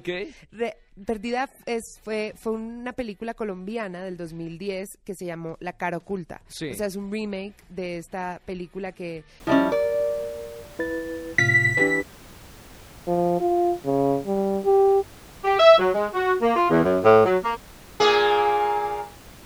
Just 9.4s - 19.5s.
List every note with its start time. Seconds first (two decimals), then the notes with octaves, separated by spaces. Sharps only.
9.47 F3 G3 C#4 E4 D#5 E5
9.72 A#4 D5
10.79 E4 B4 A6
11.38 A2 C3 F4 B6
11.77 E3 D4 G4 B4
13.07 F3
13.40 F4
13.85 C#3
14.26 G3
14.65 G4
15.44 G4
15.59 E5
15.78 F#3
15.94 G#3
16.14 F#4
16.41 A#3
16.56 F4
16.70 E2
16.83 F#2
17.04 A2
17.25 F#3
17.43 A#3
18.00 A#2 A#3 G#4